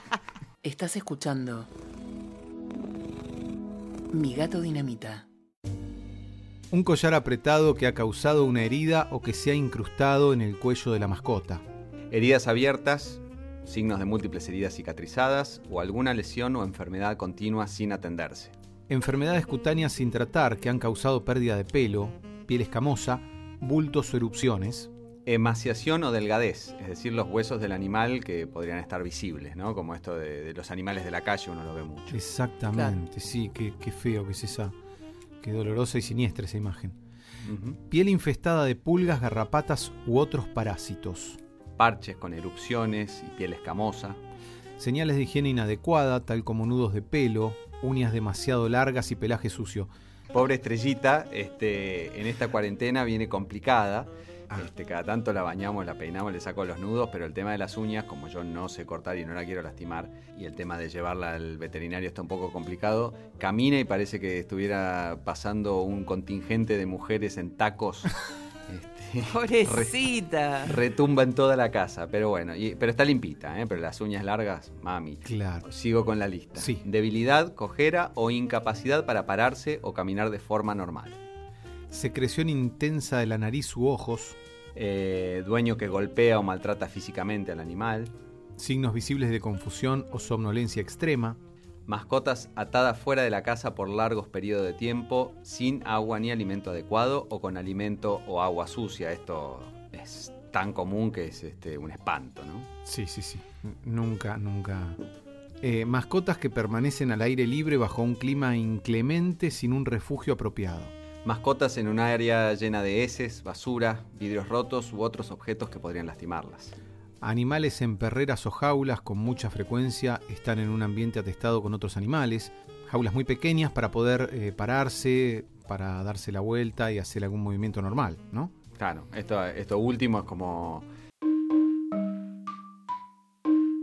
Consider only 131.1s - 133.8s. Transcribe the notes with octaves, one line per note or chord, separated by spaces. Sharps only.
D#4
D#4
G3
D6
B5
D#4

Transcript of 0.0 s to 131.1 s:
Estás escuchando Mi gato dinamita. Un collar apretado que ha causado una herida o que se ha incrustado en el cuello de la mascota. Heridas abiertas, signos de múltiples heridas cicatrizadas o alguna lesión o enfermedad continua sin atenderse. Enfermedades cutáneas sin tratar que han causado pérdida de pelo, piel escamosa, bultos o erupciones. Emaciación o delgadez, es decir, los huesos del animal que podrían estar visibles, ¿no? Como esto de, los animales de la calle, uno lo ve mucho. Exactamente, sí, qué, qué feo que es esa Qué dolorosa y siniestra esa imagen. Piel infestada de pulgas, garrapatas u otros parásitos. Parches con erupciones y piel escamosa. Señales de higiene inadecuada, tal como nudos de pelo, uñas demasiado largas y pelaje sucio. Pobre estrellita, este, en esta cuarentena viene complicada Ah. Este, cada tanto la bañamos, la peinamos, le saco los nudos, pero el tema de las uñas, como yo no sé cortar y no la quiero lastimar, y el tema de llevarla al veterinario está un poco complicado, camina y parece que estuviera pasando un contingente de mujeres en tacos. Pobrecita. retumba en toda la casa, pero bueno, pero está limpita, ¿eh? pero las uñas largas, mami. Claro. Sigo con la lista. Sí. Debilidad, cojera o incapacidad para pararse o caminar de forma normal secreción intensa de la nariz u ojos, eh, dueño que golpea o maltrata físicamente al animal, signos visibles de confusión o somnolencia extrema, mascotas atadas fuera de la casa por largos periodos de tiempo, sin agua ni alimento adecuado o con alimento o agua sucia. Esto es tan común que es este, un espanto, ¿no? Sí, sí, sí. Nunca, nunca. Eh, mascotas que permanecen al aire libre bajo un clima inclemente sin un refugio apropiado mascotas en un área llena de heces, basura, vidrios rotos u otros objetos que podrían lastimarlas. Animales en perreras o jaulas con mucha frecuencia están en un ambiente atestado con otros animales, jaulas muy pequeñas para poder eh, pararse, para darse la vuelta y hacer algún movimiento normal, ¿no? Claro, esto, último es como,